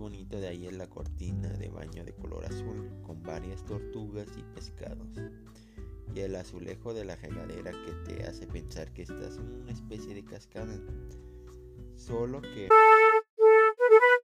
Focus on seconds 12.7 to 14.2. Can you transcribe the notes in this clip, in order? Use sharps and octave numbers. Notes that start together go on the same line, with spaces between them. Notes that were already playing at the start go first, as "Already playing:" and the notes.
Already playing: A4
A4
B4
A4
B4